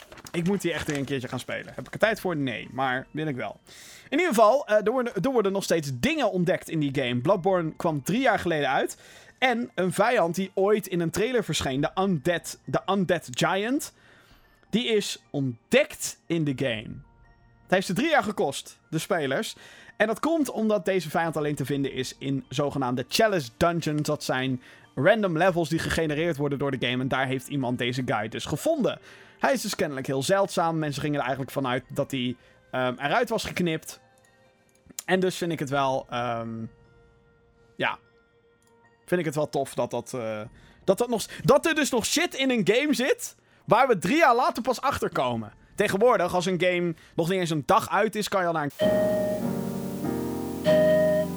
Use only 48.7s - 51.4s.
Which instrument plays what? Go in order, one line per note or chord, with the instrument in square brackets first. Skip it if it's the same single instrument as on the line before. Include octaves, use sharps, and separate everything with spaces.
[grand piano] C2 A#2 F#3 A3 C#4 [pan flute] D#5
[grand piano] G2 D3 F#3 A#3
F2 C3 F3 A#3 D#4
[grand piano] F2 D3 G3 B3 [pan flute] D#5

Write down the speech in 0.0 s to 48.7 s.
Ik moet die echt weer een keertje gaan spelen. Heb ik er tijd voor? Nee, maar wil ik wel. In ieder geval, uh, er, worden, er nog steeds dingen ontdekt in die game. Bloodborne kwam drie jaar geleden uit. En een vijand die ooit in een trailer verscheen, de Undead, de Undead Giant, die is ontdekt in de game. Het heeft ze drie jaar gekost, de spelers. En dat komt omdat deze vijand alleen te vinden is in zogenaamde Chalice Dungeons. Dat zijn random levels die gegenereerd worden door de game. En daar heeft iemand deze guy dus gevonden. Hij is dus kennelijk heel zeldzaam. Mensen gingen er eigenlijk vanuit dat hij ehm, eruit was geknipt. En dus vind ik het wel. ehm, ja. Vind ik het wel tof dat dat. eh, dat, dat, nog, dat er dus nog shit in een game zit. Waar we drie jaar later pas achter komen. Tegenwoordig, als een game nog niet eens een dag uit is, kan je al naar